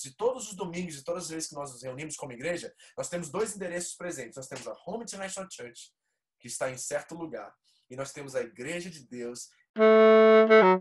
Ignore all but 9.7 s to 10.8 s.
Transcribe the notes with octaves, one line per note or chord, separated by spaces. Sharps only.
A3
A3
F#3